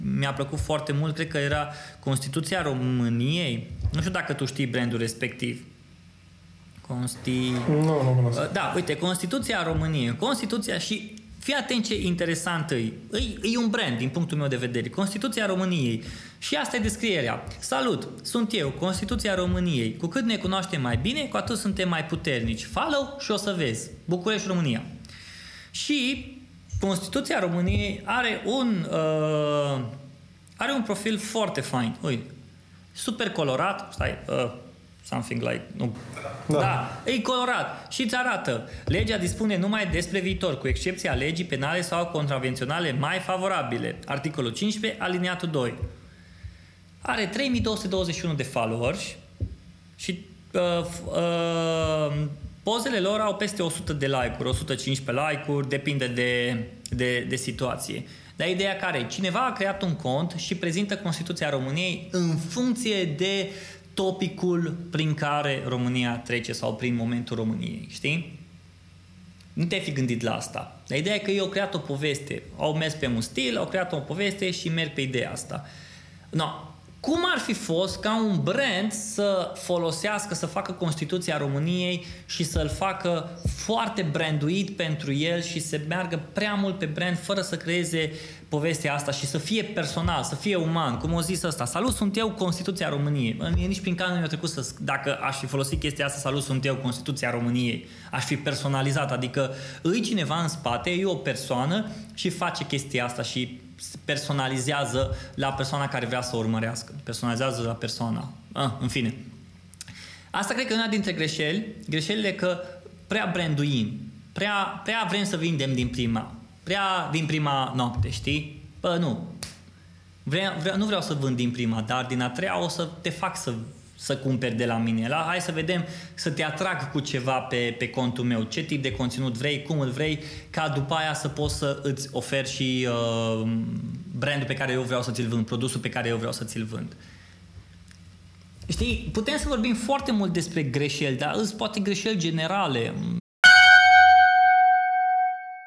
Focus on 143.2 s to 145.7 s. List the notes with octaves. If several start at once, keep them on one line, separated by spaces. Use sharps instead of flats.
F#5 G6 C#7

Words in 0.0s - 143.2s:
mi-a plăcut foarte mult, cred că era Constituția României. Nu știu dacă tu știi brandul respectiv. Consti... Nu, nu cunosc. Da, uite, Constituția României. Constituția și Fii atent ce interesant e. e. E un brand din punctul meu de vedere. Constituția României. Și asta e descrierea. Salut, sunt eu, Constituția României. Cu cât ne cunoaștem mai bine, cu atât suntem mai puternici. Follow și o să vezi. București, România. Și Constituția României are un, uh, are un profil foarte fain. Uite, super colorat, stai, uh, something like, nu. Da. da, e colorat și îți arată. Legea dispune numai despre viitor, cu excepția legii penale sau contravenționale mai favorabile. Articolul 15, aliniatul 2. Are 3221 de followers și uh, uh, Pozele lor au peste 100 de like-uri, 115 like-uri, depinde de, de, de situație. Dar ideea care? Cineva a creat un cont și prezintă Constituția României în funcție de topicul prin care România trece sau prin momentul României, știi? Nu te-ai fi gândit la asta. Dar ideea e că eu au creat o poveste. Au mers pe un stil, au creat o poveste și merg pe ideea asta. No, cum ar fi fost ca un brand să folosească, să facă Constituția României și să-l facă foarte branduit pentru el și să meargă prea mult pe brand fără să creeze povestea asta și să fie personal, să fie uman, cum o zis ăsta. Salut, sunt eu Constituția României. Nici prin care nu mi-a trecut să, dacă aș fi folosit chestia asta, salut, sunt eu Constituția României. Aș fi personalizat, adică îi cineva în spate, e o persoană și face chestia asta și personalizează la persoana care vrea să o urmărească. Personalizează la persoana. Ah, în fine. Asta cred că e una dintre greșeli. Greșelile că prea branduim. Prea, prea vrem să vindem din prima. Prea din prima noapte, știi? Bă, nu. Vre, vre, nu vreau să vând din prima, dar din a treia o să te fac să să cumperi de la mine. La, hai să vedem, să te atrag cu ceva pe, pe contul meu. Ce tip de conținut vrei, cum îl vrei, ca după aia să poți să îți oferi și uh, brandul pe care eu vreau să ți-l vând, produsul pe care eu vreau să ți-l vând. Știi, putem să vorbim foarte mult despre greșeli, dar îți poate greșeli generale.